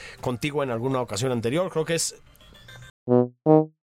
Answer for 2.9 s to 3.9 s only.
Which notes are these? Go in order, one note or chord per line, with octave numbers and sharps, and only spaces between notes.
B2
D#3